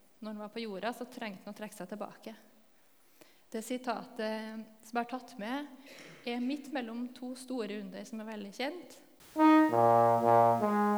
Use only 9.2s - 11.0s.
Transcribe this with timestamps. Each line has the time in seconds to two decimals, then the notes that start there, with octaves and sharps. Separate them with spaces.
9.37 D#4
9.70 A#2
10.20 A#2
10.60 G#3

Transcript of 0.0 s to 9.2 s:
Når han var på jorda, så trengte han å trekke seg tilbake. Det sitatet som er tatt med, er midt mellom to store under som er veldig kjent.